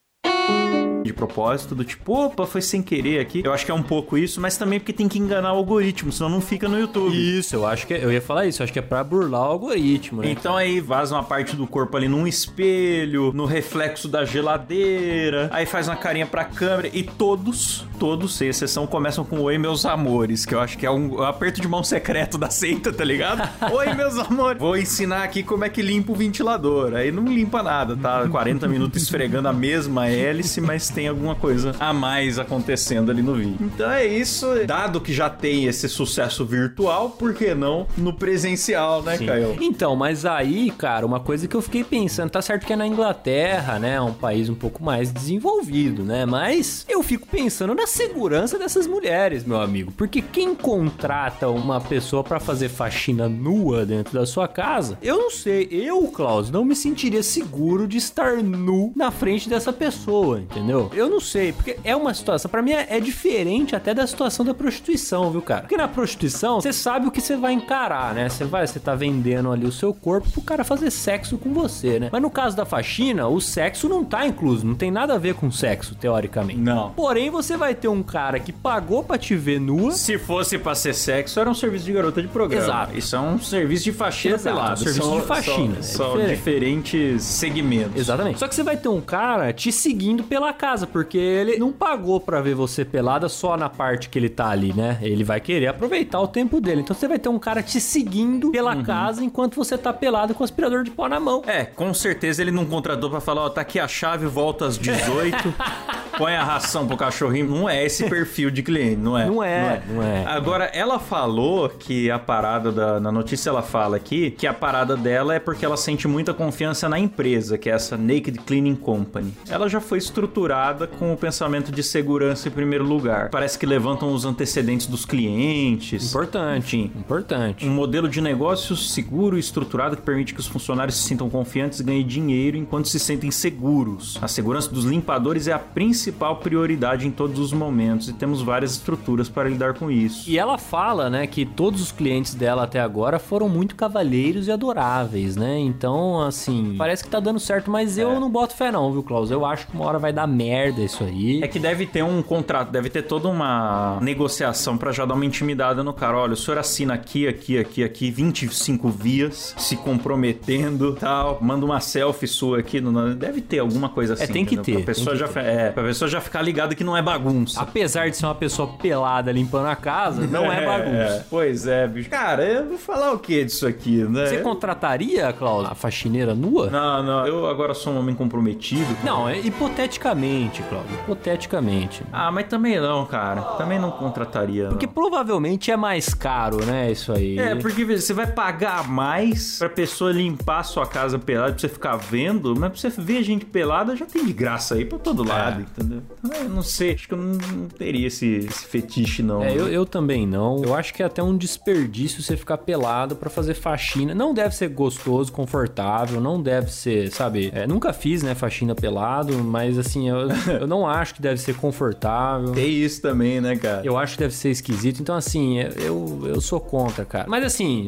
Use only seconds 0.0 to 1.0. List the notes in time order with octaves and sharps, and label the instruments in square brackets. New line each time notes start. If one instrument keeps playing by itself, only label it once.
[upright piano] F4 [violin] F#4
[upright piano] G#3
D4